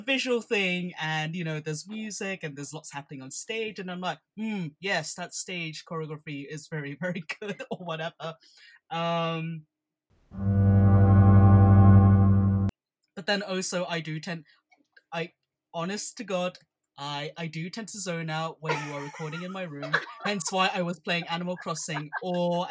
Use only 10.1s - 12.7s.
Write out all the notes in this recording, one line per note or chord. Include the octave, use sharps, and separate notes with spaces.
A1 G2